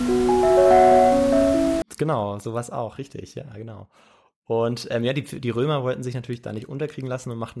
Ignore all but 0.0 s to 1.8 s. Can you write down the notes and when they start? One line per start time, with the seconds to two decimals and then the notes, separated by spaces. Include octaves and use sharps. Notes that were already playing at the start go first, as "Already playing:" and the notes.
Already playing: B3
0.09 F#4
0.29 F#4 G#5
0.43 E5
0.50 F#4
0.57 C#5
0.65 E5
0.71 B3 F#5
0.91 B3 C#5
1.12 C#4 C#5
1.32 C#4 E5
1.54 E4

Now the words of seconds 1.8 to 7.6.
Genau, sowas auch, richtig, ja, genau. Und ähm, ja, die, die Römer wollten sich natürlich da nicht unterkriegen lassen und machten